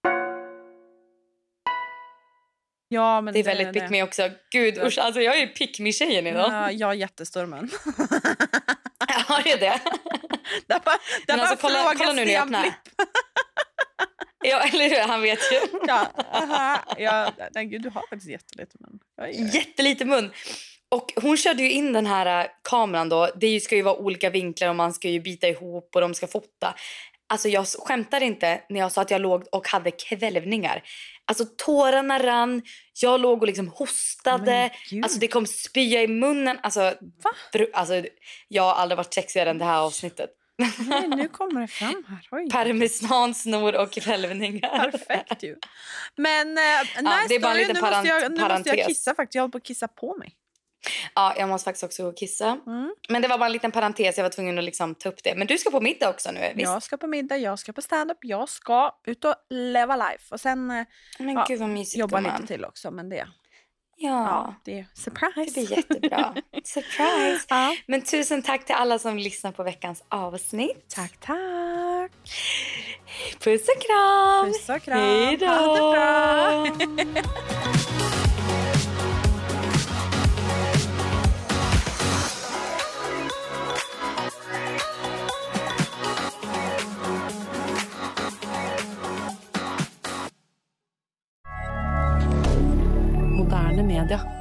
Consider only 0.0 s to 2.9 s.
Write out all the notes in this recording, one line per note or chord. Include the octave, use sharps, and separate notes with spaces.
F4 C#5 F#5
B5